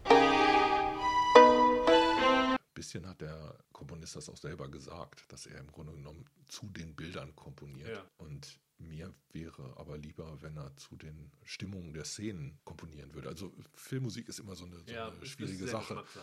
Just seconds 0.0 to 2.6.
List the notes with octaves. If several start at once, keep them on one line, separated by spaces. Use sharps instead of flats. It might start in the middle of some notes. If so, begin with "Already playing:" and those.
C#3 D#4 G4 G#4 A#4 G5
B5
B3 D#4 B4
E4 B4 A5
C4 C5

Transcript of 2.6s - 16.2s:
Ein bisschen hat der Komponist das auch selber gesagt, dass er im Grunde genommen zu den Bildern komponiert. Ja. Und mir wäre aber lieber, wenn er zu den Stimmungen der Szenen komponieren würde. Also Filmmusik ist immer so eine, so ja, eine schwierige Sache.